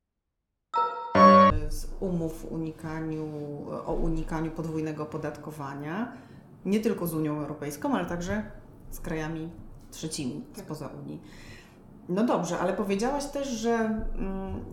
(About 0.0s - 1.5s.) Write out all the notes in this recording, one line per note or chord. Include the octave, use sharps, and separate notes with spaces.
B4 A#5 E6
G2 C#5 D#5 C#6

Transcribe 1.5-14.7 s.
e, z umów unikaniu, o unikaniu podwójnego opodatkowania, nie tylko z Unią Europejską, ale także z krajami trzecimi spoza Unii. No dobrze, ale powiedziałaś też, że mm,